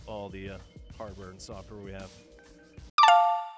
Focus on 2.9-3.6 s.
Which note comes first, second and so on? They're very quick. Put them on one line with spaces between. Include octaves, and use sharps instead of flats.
D6 A5 F5